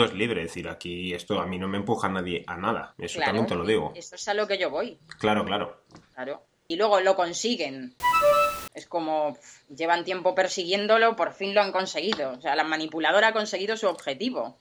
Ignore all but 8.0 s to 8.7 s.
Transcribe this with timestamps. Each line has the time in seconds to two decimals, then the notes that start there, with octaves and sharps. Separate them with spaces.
8.04 B5
8.13 E6
8.23 D5
8.32 E6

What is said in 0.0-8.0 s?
es libre. Es decir, aquí esto a mí no me empuja nadie a nada. Eso también te lo digo. Eso es a lo que yo voy. Claro, claro. Claro. Y luego lo consiguen.